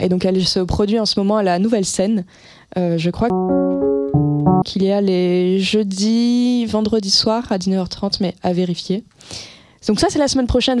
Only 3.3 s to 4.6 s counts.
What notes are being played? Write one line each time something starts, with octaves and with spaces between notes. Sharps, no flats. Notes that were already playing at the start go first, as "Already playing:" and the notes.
Already playing: F#3
C#4
G#4
D3
F#3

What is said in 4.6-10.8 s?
qu'il y a les jeudis, vendredi soir à 19h30, mais à vérifier. Donc ça, c'est la semaine prochaine,